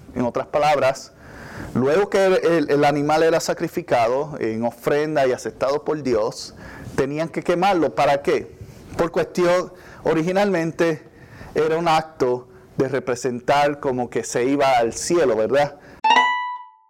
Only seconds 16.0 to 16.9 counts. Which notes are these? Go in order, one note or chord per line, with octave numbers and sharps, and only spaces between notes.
A5
A#5
B5